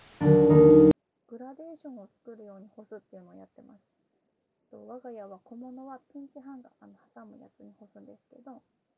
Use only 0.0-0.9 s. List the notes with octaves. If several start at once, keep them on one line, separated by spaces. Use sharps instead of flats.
D#2 D3 F#3 D4
D#2 D3 F#3 D#4